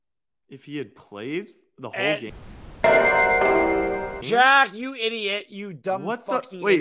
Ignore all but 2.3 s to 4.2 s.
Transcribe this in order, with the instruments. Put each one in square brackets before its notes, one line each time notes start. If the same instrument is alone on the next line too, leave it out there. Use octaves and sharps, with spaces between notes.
[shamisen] G3 D5 E5 [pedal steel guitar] A#4 C5 F#5 [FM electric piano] C7
[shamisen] G3 E4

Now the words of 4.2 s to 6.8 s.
Jack, you idiot! You dumb What the- fucking wait.